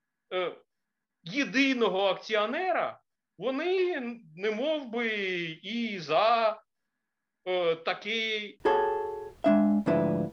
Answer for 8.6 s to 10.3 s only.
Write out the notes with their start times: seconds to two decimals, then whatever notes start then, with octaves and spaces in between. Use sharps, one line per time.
8.65 F#4 G#4 A4 C#5
9.44 G#3 D4 E5
9.86 D2 G#2 F3 D4 E4 B4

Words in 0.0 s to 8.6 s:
е, єдиного акціонера, вони не мов би і за е, такі,